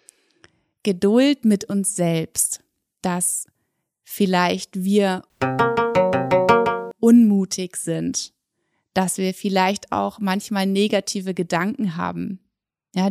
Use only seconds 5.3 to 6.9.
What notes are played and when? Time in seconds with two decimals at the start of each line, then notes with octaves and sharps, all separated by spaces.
5.41 C3
5.59 A#3
5.77 A#3
5.95 F#3
6.13 C3
6.31 F#3
6.49 A#3
6.66 A#3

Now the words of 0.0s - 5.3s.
Geduld mit uns selbst, dass vielleicht wir